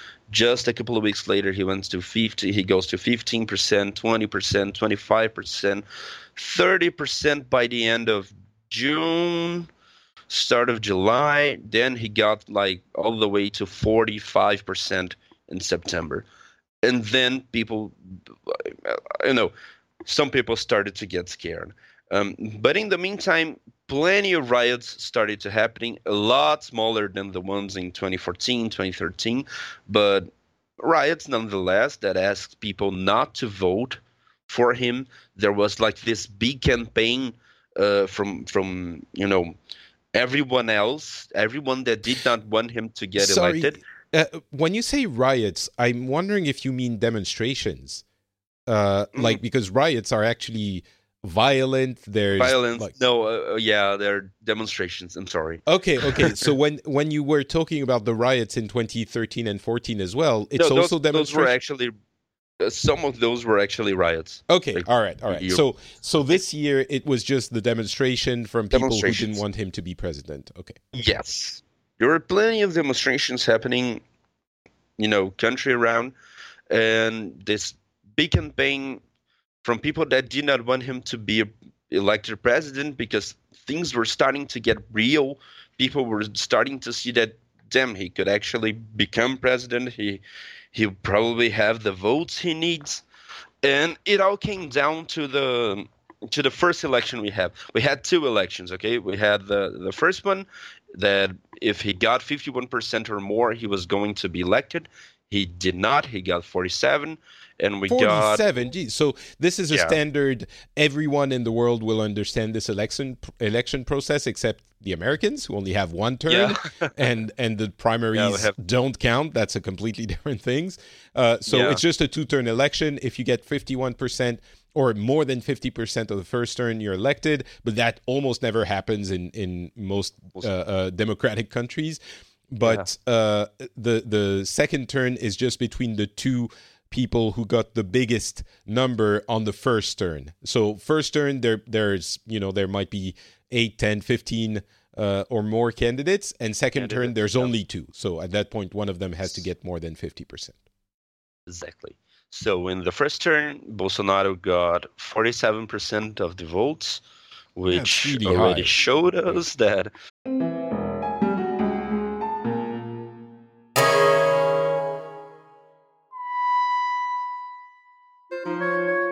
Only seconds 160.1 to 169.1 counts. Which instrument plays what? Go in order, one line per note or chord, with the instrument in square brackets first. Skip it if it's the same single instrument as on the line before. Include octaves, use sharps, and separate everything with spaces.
[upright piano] C4
E3
E1
G#5
G3
F#4
C#2
G#3
A5
A#2
[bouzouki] D#3 C#4 E4 G#4
[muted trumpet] B5
[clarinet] F4 [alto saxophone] C5
[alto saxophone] F3 [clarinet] D#4
[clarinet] C#5
C#5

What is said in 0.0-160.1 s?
Just a couple of weeks later, he went to 50. He goes to 15%, 20%, 25%, 30% by the end of June, start of July. Then he got like all the way to 45% in September. And then people, you know, some people started to get scared. Um, but in the meantime, plenty of riots started to happening, a lot smaller than the ones in 2014, 2013, but riots nonetheless that asked people not to vote for him. There was like this big campaign uh, from from you know everyone else, everyone that did not want him to get Sorry, elected. Uh, when you say riots, I'm wondering if you mean demonstrations. Uh, like because riots are actually violent. There's Violence. like- no, uh, uh, yeah, there are demonstrations. I'm sorry. Okay, okay. so when when you were talking about the riots in 2013 and 14 as well, it's no, those, also those were actually uh, some of those were actually riots. Okay, like, all right, all right. you- So so this year it was just the demonstration from people who didn't want him to be president. Okay. Yes. There were plenty of demonstrations happening, you know, country around, and this big campaign from people that did not want him to be elected president because things were starting to get real. People were starting to see that, damn, he could actually become president. He he probably have the votes he needs, and it all came down to the to the first election we have. We had two elections. Okay, we had the the first one that if he got 51% or more, he was going to be elected. He did not. He got 47, and we got 47 geez. so this is a Yeah. standard everyone in the world will understand this election election process except the americans who only have one turn Yeah. and and the primaries have- don't count that's a completely different things uh, so Yeah. it's just a two-turn election if you get 51% or more than 50% of the first turn you're elected but that almost never happens in in most uh, uh, democratic countries but uh, the the second turn is just between the two people who got the biggest number on the first turn. So first turn there there's you know there might be 8, 10, 15 uh, or more candidates and second turn there's yeah. only two. So at that point one of them has to get more than 50%. Exactly. So in the first turn, Bolsonaro got 47% of the votes, which really already high. showed us that